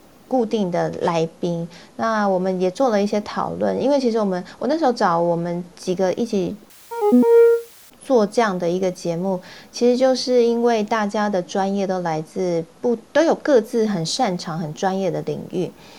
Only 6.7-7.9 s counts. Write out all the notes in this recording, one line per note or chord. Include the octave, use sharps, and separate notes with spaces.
A#4
G#4
B3
A#4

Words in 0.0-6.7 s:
固定的来宾。那我们也做了一些讨论，因为其实我们我那时候找我们几个一起。